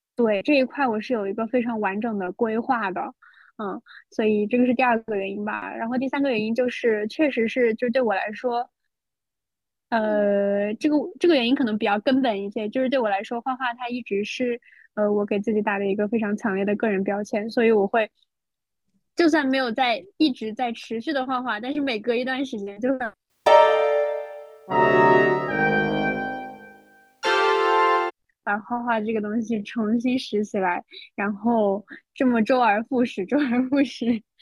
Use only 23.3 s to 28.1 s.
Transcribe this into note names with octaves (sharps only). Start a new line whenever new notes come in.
A4 D5 D#5 F5 G5 A#5
D2 C3 F#3 D#5 E5 A#5
G#1 D2 G5
F4 G4 A4 C5 A5 F6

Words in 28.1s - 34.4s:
把画画这个东西重新拾起来，然后这么周而复始，周而复始，